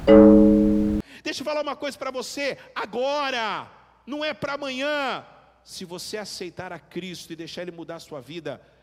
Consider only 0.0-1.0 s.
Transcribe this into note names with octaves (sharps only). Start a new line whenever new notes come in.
G#3 D#4 A4 C#5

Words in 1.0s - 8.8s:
Deixa eu falar uma coisa para você, agora, não é para amanhã. Se você aceitar a Cristo e deixar Ele mudar a sua vida,